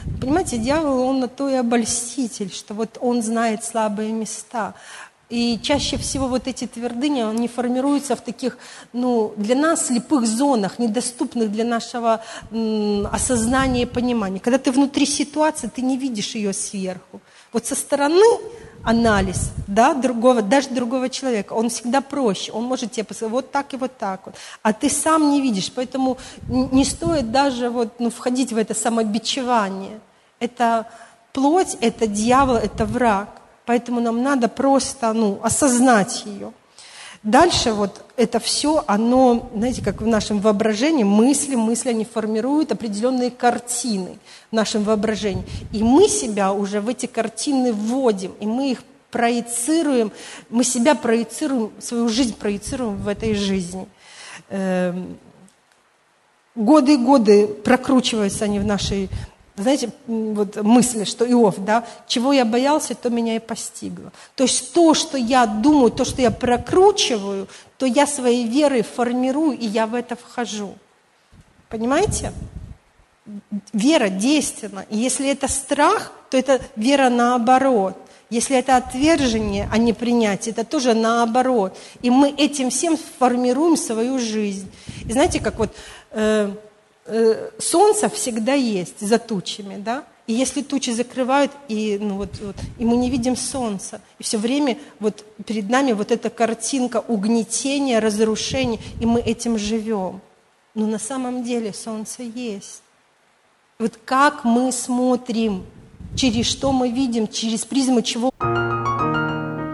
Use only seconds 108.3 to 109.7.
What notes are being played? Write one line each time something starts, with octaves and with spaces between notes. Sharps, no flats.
A#2 A#3 F4 D#6
F6
D#6
C#6
D#3 A#3 D#4 D#6
F6
F6
D#4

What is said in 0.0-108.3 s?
Понимаете, дьявол, он на то и обольститель, что вот он знает слабые места. И чаще всего вот эти твердыни, они формируются в таких, ну, для нас слепых зонах, недоступных для нашего осознания и понимания. Когда ты внутри ситуации, ты не видишь ее сверху. Вот со стороны анализ да, другого, даже другого человека, он всегда проще, он может тебе посмотреть вот так и вот так вот, а ты сам не видишь, поэтому не стоит даже вот, ну, входить в это самобичевание. Это плоть, это дьявол, это враг, поэтому нам надо просто ну, осознать ее. Дальше вот это все, оно, знаете, как в нашем воображении, мысли, мысли, они формируют определенные картины в нашем воображении. И мы себя уже в эти картины вводим, и мы их проецируем, мы себя проецируем, свою жизнь проецируем в этой жизни. Эм, годы и годы прокручиваются они в нашей знаете, вот мысли, что Иов, да, чего я боялся, то меня и постигло. То есть то, что я думаю, то, что я прокручиваю, то я своей верой формирую, и я в это вхожу. Понимаете? Вера действенна. И если это страх, то это вера наоборот. Если это отвержение, а не принятие, это тоже наоборот. И мы этим всем формируем свою жизнь. И знаете, как вот... Э, солнце всегда есть за тучами, да? И если тучи закрывают, и, ну, вот, вот, и мы не видим солнца, и все время вот перед нами вот эта картинка угнетения, разрушения, и мы этим живем. Но на самом деле солнце есть. Вот как мы смотрим, через что мы видим, через призму чего